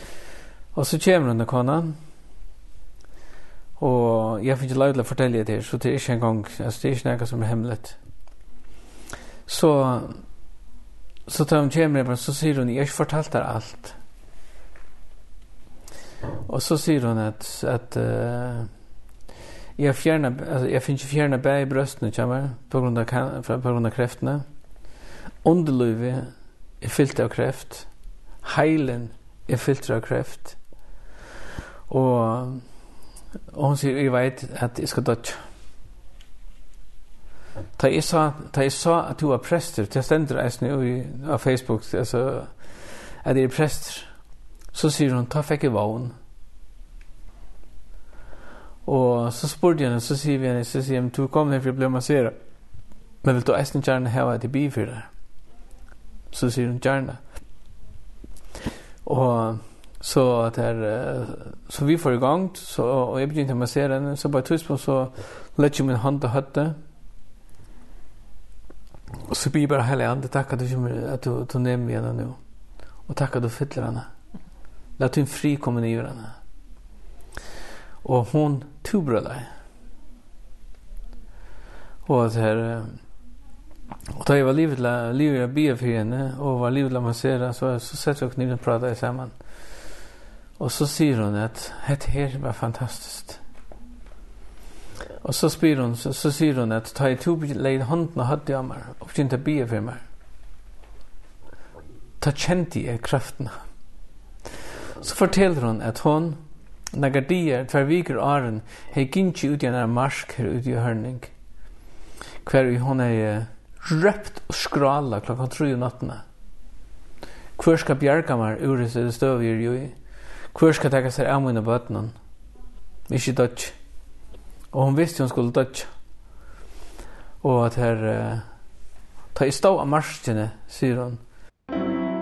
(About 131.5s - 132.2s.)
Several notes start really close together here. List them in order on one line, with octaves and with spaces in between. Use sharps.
C4 E4 F#3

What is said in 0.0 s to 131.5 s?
Og så kommer hun til kona, og jeg fikk ikke lov til å fortelle det til, så det er ikke en gang, altså det er ikke noe som er hemmelig. Så, så tar hun kommer, så sier hun, jeg har ikke fortalt deg alt. Og så sier hun at, at uh, jag fjärna alltså jag finns fjärna i brösten kommer på grund av på grund av kräftorna. Underlivet är fyllt av kräft. Heilen är fyllt av kräft. Och och hon säger jag vet att jag ska dött. Ta jag sa ta jag sa att du var präster. Jag ständer det nu på Facebook alltså att det är präster. Så säger hon ta fick i vågen. Og så spurte jeg henne, så sier vi henne, så sier jeg, du kom her for å bli masseret. Men vil du eisen gjerne ha til bi för det? Så sier hun gjerne. Og så att här så vi får igång så och jag begynte massera henne så bara tyst på så lägger jag min hand till hötte och så blir bara hela handen tackar du kommer att du du ner med henne nu och tackar du fyller henne lät din fri kommer ner henne og hon tubrade. Og så här och då jag var livet la livet jag be för henne och var livet la massera så så satt jag ner och pratade samman. Och så sier hon at det her var fantastiskt. Och så spyr hon så, så sier hon att ta i tub lägg handen och hade jag mig och inte be for meg. Ta kände jag kraften. Så forteller hon att hon Nagar er tver viker åren, hei gynnsi ut i en marsk her uti hørning. Hver vi hon er røpt og skrala klokka tru i nattene. Hver skal bjerga meg ur i det støv i jo i. Hver skal teka seg av mine bøtnen. Ikke dødj. Og hun visste hun skulle dødj. Og at her, ta i stå av marskene, sier hun,